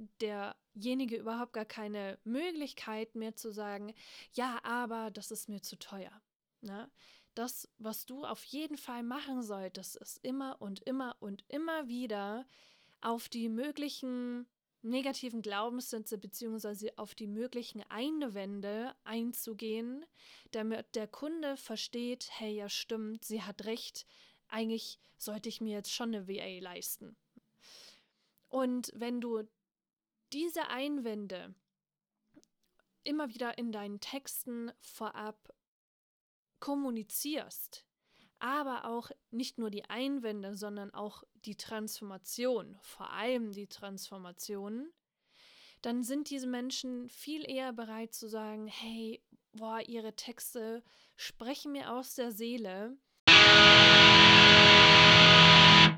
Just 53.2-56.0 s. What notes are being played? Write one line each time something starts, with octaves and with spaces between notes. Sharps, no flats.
E3 G#3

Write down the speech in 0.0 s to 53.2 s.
derjenige überhaupt gar keine Möglichkeit mehr zu sagen, ja, aber das ist mir zu teuer. Ne? Das, was du auf jeden Fall machen solltest, ist immer und immer und immer wieder auf die möglichen negativen Glaubenssätze bzw. auf die möglichen Einwände einzugehen, damit der Kunde versteht, hey, ja stimmt, sie hat recht, eigentlich sollte ich mir jetzt schon eine VA leisten. Und wenn du diese Einwände immer wieder in deinen Texten vorab kommunizierst, aber auch nicht nur die Einwände, sondern auch die Transformation, vor allem die Transformation, dann sind diese Menschen viel eher bereit zu sagen, hey, boah, ihre Texte sprechen mir aus der Seele.